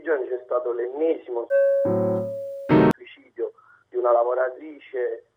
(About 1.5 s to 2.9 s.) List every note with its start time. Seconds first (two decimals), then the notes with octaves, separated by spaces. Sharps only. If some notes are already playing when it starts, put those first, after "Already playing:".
Already playing: C#5
1.85 A2 F#3 C4
2.69 C3 D#3 F#3 A3 D#4